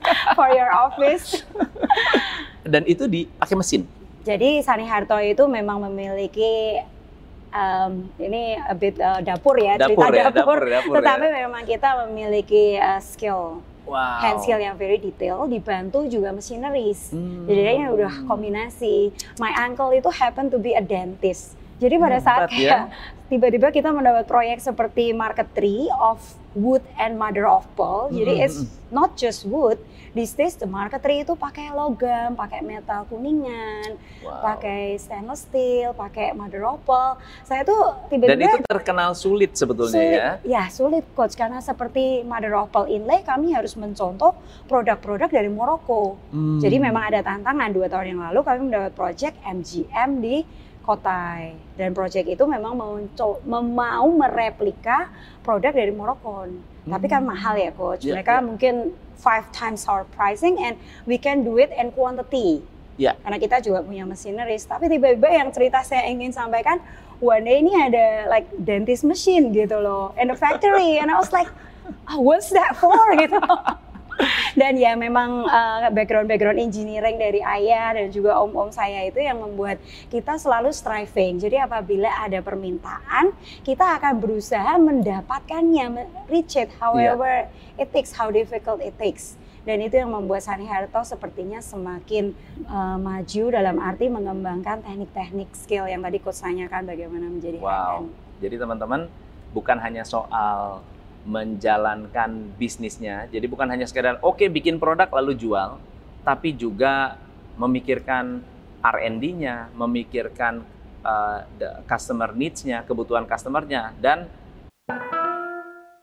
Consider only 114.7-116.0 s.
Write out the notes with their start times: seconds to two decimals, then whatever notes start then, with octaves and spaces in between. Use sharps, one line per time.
114.89 B3
115.01 B4
115.12 E4
115.24 F4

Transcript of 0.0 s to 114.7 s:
for your office. Dan itu dipakai mesin. Jadi Sani Harto itu memang memiliki em, ini a bit uh, dapur ya Dapur cerita ya, dapur, dapur, dapur tetapi ya. memang kita memiliki uh, skill Wow. hand skill yang very detail dibantu juga machineries. Hmm. Jadi ini udah kombinasi. My uncle itu happen to be a dentist. Jadi pada saat Hebat ya. tiba-tiba kita mendapat proyek seperti marquetry of wood and mother of pearl. Jadi Hmm, it's not just wood. These days the marquetry itu pakai logam, pakai metal kuningan, Wow. pakai stainless steel, pakai mother of pearl. Saya tuh Dan tiba-tiba itu terkenal sulit sebetulnya Sulit. ya. Ya sulit coach karena seperti mother of pearl inlay kami harus mencontoh produk-produk dari Maroko. Hmm. Jadi memang ada tantangan dua tahun yang lalu kami mendapat project MGM di Kotai dan project itu memang mau mereplika produk dari Maroko. Tapi kan Hmm. mahal ya coach. Ya, Mereka ya. mungkin five times our pricing and we can do it in quantity. Ya. Karena kita juga punya machineries. Tapi tiba-tiba yang cerita saya ingin sampaikan, one day ini ada like dentist machine gitu loh in the factory and I was like, oh, what's that for gitu. Dan ya memang uh, background-background engineering dari ayah dan juga om-om saya itu yang membuat kita selalu striving. Jadi apabila ada permintaan, kita akan berusaha mendapatkannya, me- reach it however it takes, how difficult it takes. Dan itu yang membuat Sani Harto sepertinya semakin uh, maju dalam arti mengembangkan teknik-teknik skill yang tadi coach tanyakan bagaimana menjadi Wow. Jadi teman-teman bukan hanya soal menjalankan bisnisnya. Jadi bukan hanya sekedar oke bikin produk lalu jual, tapi juga memikirkan R&D-nya, memikirkan uh, the customer needs-nya, kebutuhan customer-nya dan